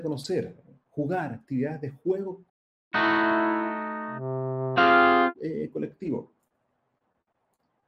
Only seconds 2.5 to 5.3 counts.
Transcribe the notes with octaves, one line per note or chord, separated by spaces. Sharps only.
A3 D#4 E4 F#4
C3
C4 F4 G4 G#4 F5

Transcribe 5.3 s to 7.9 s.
eh, colectivo.